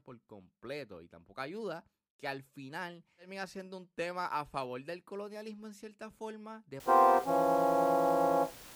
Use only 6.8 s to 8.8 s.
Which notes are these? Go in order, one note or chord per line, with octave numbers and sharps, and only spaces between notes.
B3 C4 F4 G4 A#4 C5
E3 F3 C#4